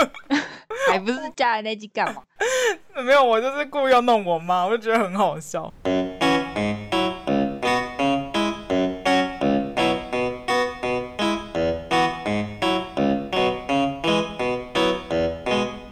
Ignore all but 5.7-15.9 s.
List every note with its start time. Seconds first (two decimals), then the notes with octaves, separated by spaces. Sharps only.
5.86 F#2
6.21 E3 C#4 F#4
6.56 G#2
6.92 F#3 E4
7.28 C#2
7.63 B2 B3 F#4
7.99 C#3
8.34 G#3 E4
8.70 F#2
9.06 F#3 C#4 F#4
9.42 C#2
9.77 B2 F#3 E4
10.13 B2
10.48 B3 F#4
10.83 B2
11.19 G#3 E4
11.55 E2
11.91 E3 B3 F#4
12.26 G#2
12.62 F#3 E4
12.97 C#2
13.33 B2 F#3
13.69 C#3
14.04 E3 G#3
14.40 B2
14.75 F#3 B3 E4
15.11 E2
15.47 B2 G#3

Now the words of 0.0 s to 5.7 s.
还不是加了那句干嘛？没有，我就是故意要弄我妈，我就觉得很好笑。